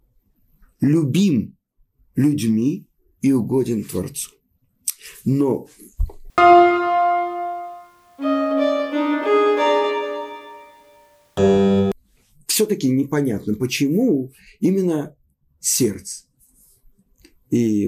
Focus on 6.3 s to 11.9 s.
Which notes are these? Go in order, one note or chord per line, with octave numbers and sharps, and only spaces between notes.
F4 F5 D#6
C#4 D#5
D5
D4 D#4
G#4
D5 A#5
G2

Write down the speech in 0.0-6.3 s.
любим людьми и угоден Творцу. Но